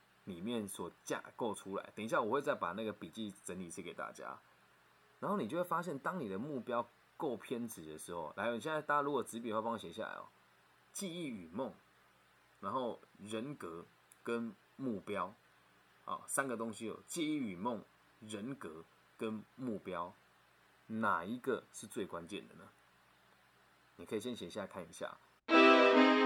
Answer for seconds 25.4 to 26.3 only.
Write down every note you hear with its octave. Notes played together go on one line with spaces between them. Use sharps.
C4 E4 G4 B4 D#5 E5
C4 D#4 G#4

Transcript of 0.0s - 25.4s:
里面所架构出来。等一下我会再把那个笔记整理一次给大家，然后你就会发现，当你的目标够偏执的时候，来，现在大家如果纸笔的话，帮我写下来哦。记忆与梦，然后人格跟目标，啊，三个东西有记忆与梦、人格跟目标。哪一个是最关键的呢？你可以先写下看一下，